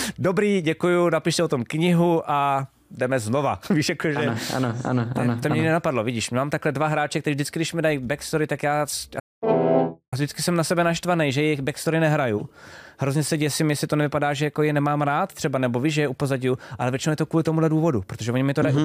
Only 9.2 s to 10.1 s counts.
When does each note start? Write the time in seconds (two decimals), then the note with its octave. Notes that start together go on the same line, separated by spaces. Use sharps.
9.43 E2 C3 E3 A3
9.73 C4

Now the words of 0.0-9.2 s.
dobrý, děkuju, napište o tom knihu a jdeme znova. Víš, jako, že... Ano, ano, ano. ano to mě ano. nenapadlo, vidíš, mám takhle dva hráče, kteří vždycky, když mi dají backstory, tak já, já